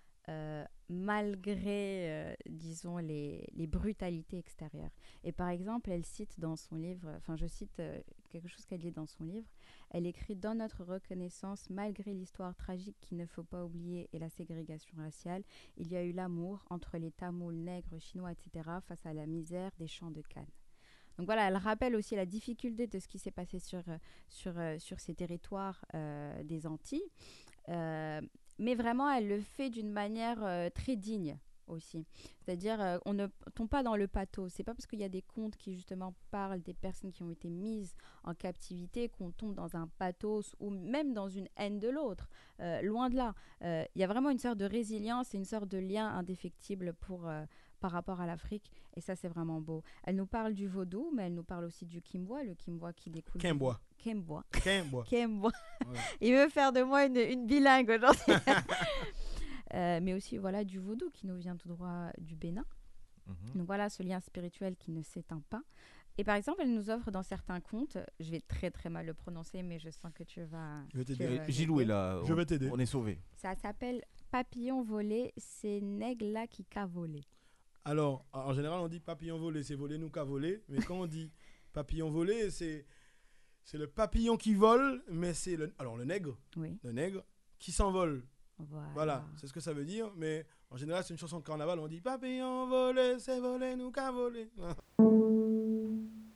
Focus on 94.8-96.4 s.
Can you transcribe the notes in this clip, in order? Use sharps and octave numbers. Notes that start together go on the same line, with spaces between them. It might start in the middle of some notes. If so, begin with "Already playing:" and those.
A3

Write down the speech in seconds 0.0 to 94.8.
euh, malgré, euh, disons, les, les brutalités extérieures. Et par exemple, elle cite dans son livre, enfin je cite quelque chose qu'elle dit dans son livre, elle écrit Dans notre reconnaissance, malgré l'histoire tragique qu'il ne faut pas oublier et la ségrégation raciale, il y a eu l'amour entre les Tamouls, nègres, chinois, etc., face à la misère des champs de Cannes. Donc voilà, elle rappelle aussi la difficulté de ce qui s'est passé sur, euh, sur, euh, sur ces territoires euh, des Antilles. Mais vraiment, elle le fait d'une manière très digne aussi. C'est-à-dire, euh, on ne tombe pas dans le pathos. C'est pas parce qu'il y a des contes qui justement parlent des personnes qui ont été mises en captivité qu'on tombe dans un pathos ou même dans une haine de l'autre. Euh, loin de là. Euh, Il y a vraiment une sorte de résilience et une sorte de lien indéfectible pour, euh, par rapport à l'Afrique. Et ça, c'est vraiment beau. Elle nous parle du vaudou, mais elle nous parle aussi du kimbois, le kimbois qui découle. du- Kimbois. Kimbois. Kimbois. Kimbois. Ouais. Il veut faire de moi une, une bilingue aujourd'hui. Euh, mais aussi voilà du vaudou qui nous vient tout droit du Bénin. Mhm. Donc voilà ce lien spirituel qui ne s'éteint pas. Et par exemple, elle nous offre dans certains contes, je vais très très mal le prononcer, mais je sens que tu vas. Je vais t'aider. Euh, Gilou est là. Je on- vais t'aider. On est sauvé. Ça s'appelle Papillon volé, c'est nègre là qui qu'a volé. Alors, en général, on dit papillon volé, c'est volé nous qu'a volé. Mais quand on dit papillon volé, c'est c'est le papillon qui vole, mais c'est le alors le nègre, Oui, le nègre qui s'envole. Voilà. Voilà, c'est ce que ça veut dire. Mais en général, c'est une chanson de carnaval. On dit papillon volé, c'est volé nous qu'a volé.